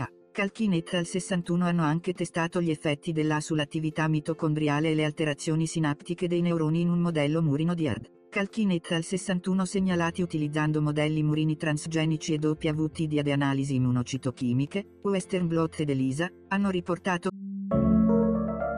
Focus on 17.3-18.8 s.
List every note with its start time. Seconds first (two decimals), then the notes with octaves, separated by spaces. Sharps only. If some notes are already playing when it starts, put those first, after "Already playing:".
Already playing: G3
17.71 C#2 C#3 F3 A3 C#5 E5
18.09 A#4
18.22 C#5
18.35 D5
18.48 E5
18.60 D5 F5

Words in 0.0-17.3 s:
A. Calkin et al 61 hanno anche testato gli effetti dell'A sull'attività mitocondriale e le alterazioni sinaptiche dei neuroni in un modello murino di ARD. Calkin et al 61 segnalati utilizzando modelli murini transgenici e WT di analisi immunocitochimiche, Western Blot ed ELISA, hanno riportato